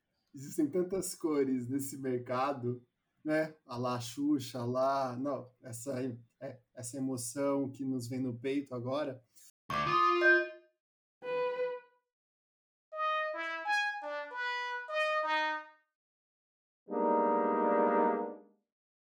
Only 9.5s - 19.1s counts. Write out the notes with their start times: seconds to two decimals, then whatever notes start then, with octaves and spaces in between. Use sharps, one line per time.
9.70 D2 C#6 D6
9.86 F4 C6 D#6
10.21 D#5 G6
11.24 B4
12.93 D#5
13.33 E4
13.65 G#5
14.02 D4
14.31 B4
14.89 D#5
15.23 D#4
16.90 G3 G#3 A#3 B3 D4 D#4